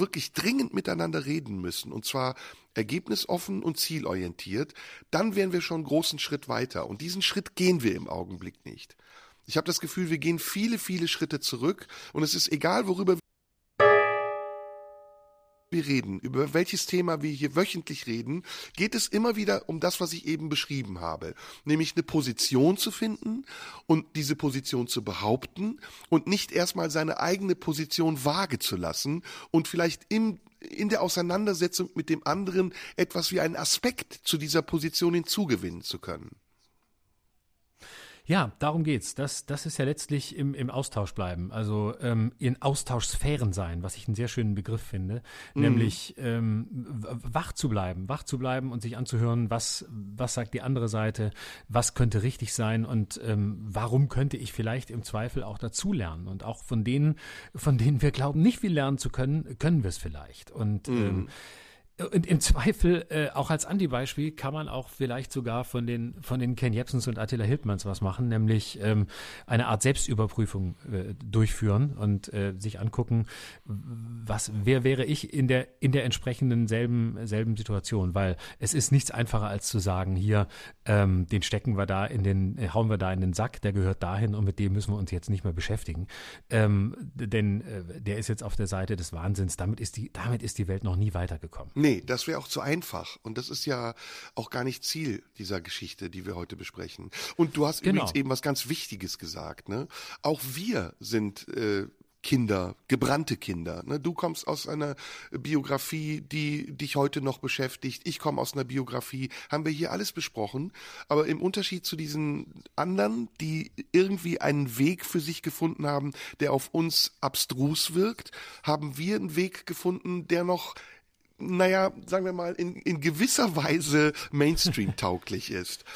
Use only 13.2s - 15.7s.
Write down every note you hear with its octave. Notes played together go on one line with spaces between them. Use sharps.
G#4 D5 E5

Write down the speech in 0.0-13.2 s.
wirklich dringend miteinander reden müssen, und zwar ergebnisoffen und zielorientiert, dann wären wir schon einen großen Schritt weiter. Und diesen Schritt gehen wir im Augenblick nicht. Ich habe das Gefühl, wir gehen viele, viele Schritte zurück und es ist egal, worüber